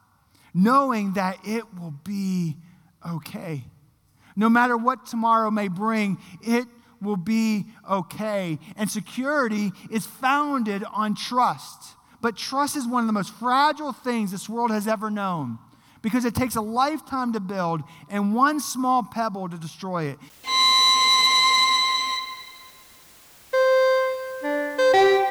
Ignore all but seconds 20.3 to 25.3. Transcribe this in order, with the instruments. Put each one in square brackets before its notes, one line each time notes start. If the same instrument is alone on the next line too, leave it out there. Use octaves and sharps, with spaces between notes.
[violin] C6 B6
[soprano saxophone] C5
D4
C5
G4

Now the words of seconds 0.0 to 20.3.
Knowing that it will be okay. No matter what tomorrow may bring, it will be okay. And security is founded on trust. But trust is one of the most fragile things this world has ever known because it takes a lifetime to build and one small pebble to destroy it.